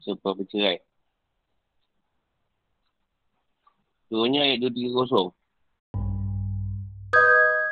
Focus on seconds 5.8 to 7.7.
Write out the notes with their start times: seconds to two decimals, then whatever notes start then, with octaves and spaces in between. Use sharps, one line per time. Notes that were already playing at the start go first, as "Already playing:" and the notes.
5.94 A#1 G2
7.13 B4 D#5 D#6 G6 G#6